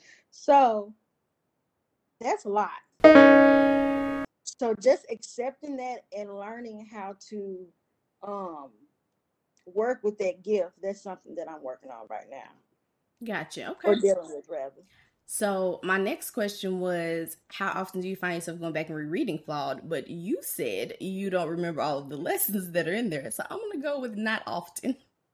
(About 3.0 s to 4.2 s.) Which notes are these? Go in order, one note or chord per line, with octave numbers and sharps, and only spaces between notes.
D#4
C#4